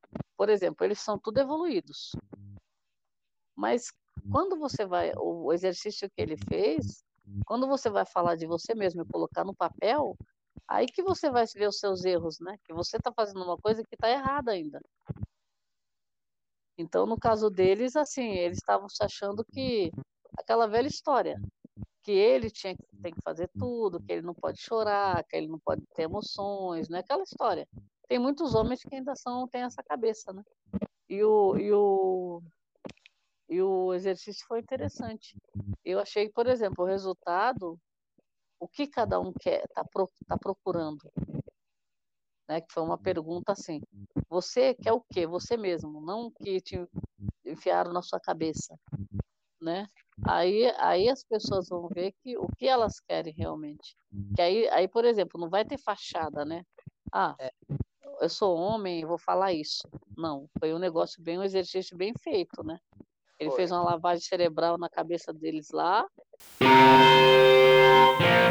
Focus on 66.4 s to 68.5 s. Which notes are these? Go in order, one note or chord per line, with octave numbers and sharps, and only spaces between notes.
C3 G4 A#5
C5
F3 A#3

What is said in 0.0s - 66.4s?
por exemplo, eles são tudo evoluídos. Mas quando você vai, o exercício que ele fez, quando você vai falar de você mesmo e colocar no papel, aí que você vai ver os seus erros, né? Que você está fazendo uma coisa que está errada ainda. Então, no caso deles, assim, eles estavam se achando que aquela velha história, que ele tinha tem que fazer tudo, que ele não pode chorar, que ele não pode ter emoções, não é aquela história. Tem muitos homens que ainda são têm essa cabeça, né? E o, e o e o exercício foi interessante. Eu achei, por exemplo, o resultado, o que cada um quer, está pro, tá procurando. Né, que foi uma pergunta assim: você quer o quê? Você mesmo, não o que te enfiaram na sua cabeça. Né? Aí, aí as pessoas vão ver que o que elas querem realmente. Que aí, aí, por exemplo, não vai ter fachada, né? Ah, é. eu sou homem, vou falar isso. Não, foi um negócio bem, um exercício bem feito, né? Ele Foi. fez uma lavagem cerebral na cabeça deles lá.